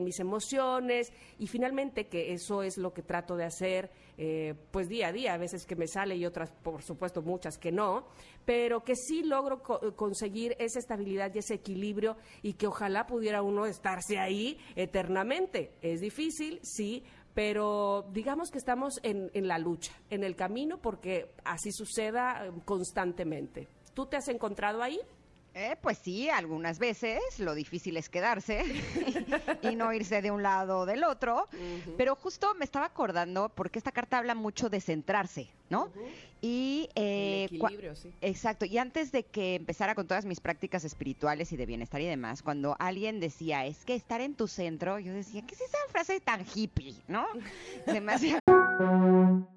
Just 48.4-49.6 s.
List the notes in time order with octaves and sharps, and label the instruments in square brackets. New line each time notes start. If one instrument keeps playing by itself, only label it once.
[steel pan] F#4
[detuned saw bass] F#3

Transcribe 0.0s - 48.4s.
mis emociones y finalmente que eso es lo que trato de hacer, eh, pues día a día, a veces que me sale y otras, por supuesto, muchas que no, pero que sí logro conseguir esa estabilidad y ese equilibrio y que ojalá pudiera uno estarse ahí eternamente. Es difícil, sí, pero digamos que estamos en, en la lucha, en el camino, porque así suceda eh, constantemente. ¿Tú te has encontrado ahí? Eh, pues sí, algunas veces lo difícil es quedarse y no irse de un lado o del otro, pero justo me estaba acordando porque esta carta habla mucho de centrarse, ¿no? Y eh, equilibrio, sí. Exacto. Y antes de que empezara con todas mis prácticas espirituales y de bienestar y demás, cuando alguien decía es que estar en tu centro, yo decía, ¿qué es esa frase tan hippie, no? Se me hacía